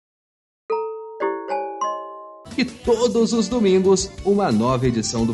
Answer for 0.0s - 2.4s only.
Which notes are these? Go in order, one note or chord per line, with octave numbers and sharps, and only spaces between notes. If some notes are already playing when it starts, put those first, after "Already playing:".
A4 A#5
E4 G4 C5 D5
C5 C#5 G#5 A5
D#5 C6